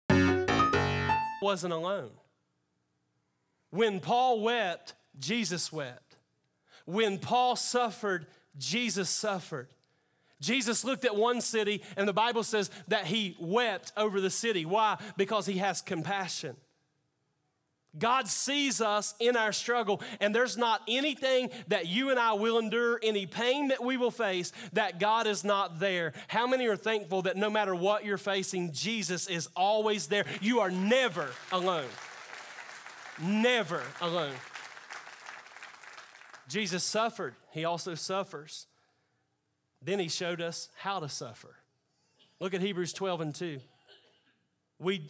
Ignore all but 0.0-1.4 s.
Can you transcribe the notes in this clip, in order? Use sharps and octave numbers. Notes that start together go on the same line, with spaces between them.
F#2
F#4
A1
D#6
F#1
A5